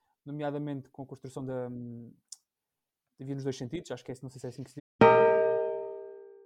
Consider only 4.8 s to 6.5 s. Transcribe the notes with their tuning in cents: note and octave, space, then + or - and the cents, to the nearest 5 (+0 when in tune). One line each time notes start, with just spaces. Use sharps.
G4 +25 A#4 -25 D#5 +20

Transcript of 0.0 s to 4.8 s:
nomeadamente com a construção da, hum, de via nos dois sentidos, acho que é, não sei se é assim que se